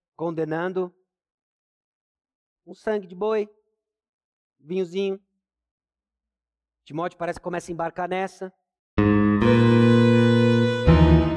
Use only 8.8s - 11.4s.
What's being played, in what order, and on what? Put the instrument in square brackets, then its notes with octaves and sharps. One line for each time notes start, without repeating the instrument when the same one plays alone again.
[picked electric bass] G#2
[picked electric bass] A#2 [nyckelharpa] B4
[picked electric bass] D#2 E3 F3 [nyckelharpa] D#4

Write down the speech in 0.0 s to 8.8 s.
condenando um sangue de boi, vinhozinho. Timóteo parece que começa a embarcar nessa,